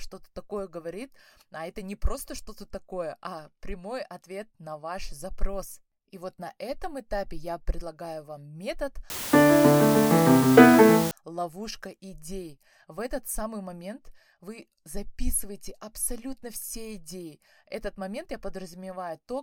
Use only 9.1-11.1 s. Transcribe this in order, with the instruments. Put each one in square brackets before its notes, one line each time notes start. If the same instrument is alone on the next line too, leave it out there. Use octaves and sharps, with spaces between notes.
[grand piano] D3 D4 D5
E4
D3
A3
A3
E3
C3
C3
B3 E4 B4
E4
A3 A4
E3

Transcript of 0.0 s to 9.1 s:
что-то такое говорит, а это не просто что-то такое, а прямой ответ на ваш запрос. И вот на этом этапе я предлагаю вам метод